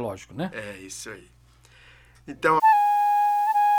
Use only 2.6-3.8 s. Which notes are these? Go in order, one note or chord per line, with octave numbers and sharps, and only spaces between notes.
A5
G#5
A5
G#5